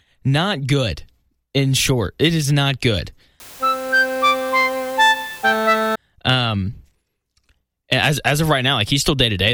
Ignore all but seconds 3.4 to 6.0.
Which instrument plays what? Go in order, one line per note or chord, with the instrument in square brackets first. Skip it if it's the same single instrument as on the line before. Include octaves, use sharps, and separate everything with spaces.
[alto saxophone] C4 [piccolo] E6
[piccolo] G6
D6
C6
A5
[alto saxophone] A3 [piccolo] G5
[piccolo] E5